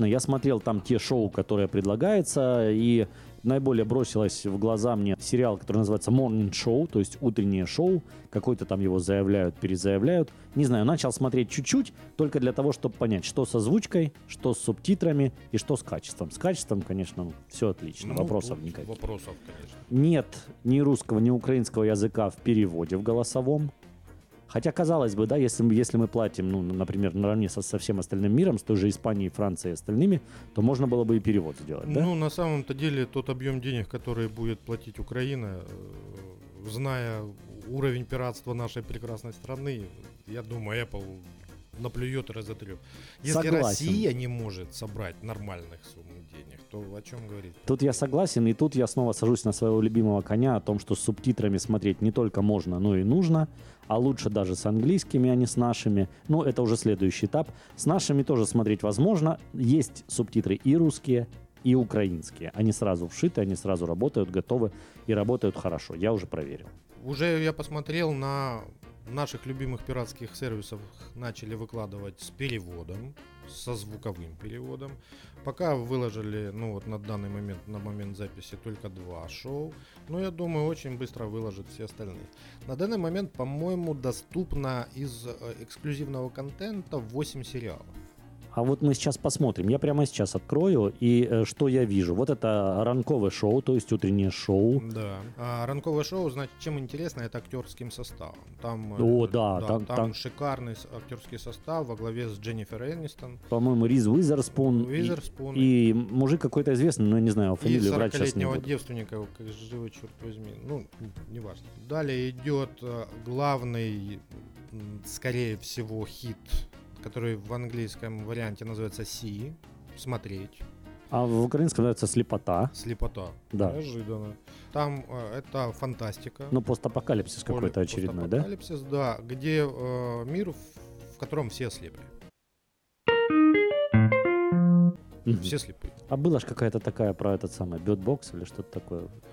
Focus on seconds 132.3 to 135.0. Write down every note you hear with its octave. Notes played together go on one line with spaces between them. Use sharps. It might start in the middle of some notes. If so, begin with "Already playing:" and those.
A#4
D#4
G#4
D5
A2
C5
F4
F3